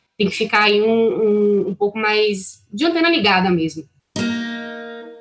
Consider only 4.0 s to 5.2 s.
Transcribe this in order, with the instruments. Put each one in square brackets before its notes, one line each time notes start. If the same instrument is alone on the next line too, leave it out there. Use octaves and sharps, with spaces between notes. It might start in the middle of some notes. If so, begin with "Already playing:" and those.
[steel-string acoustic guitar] A#3 D#4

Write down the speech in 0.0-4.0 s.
tem que ficar aí um, um, pouco mais de antena ligada mesmo,